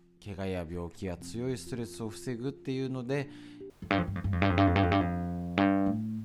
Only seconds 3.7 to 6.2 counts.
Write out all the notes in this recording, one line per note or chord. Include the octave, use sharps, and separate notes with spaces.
F2
G2
F2
G2
F2
G2
F2
G2
F2
G2
F2
G2
F2
G2
F2
G2
A2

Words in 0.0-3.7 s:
怪我や病気や強いストレスを防ぐっていうので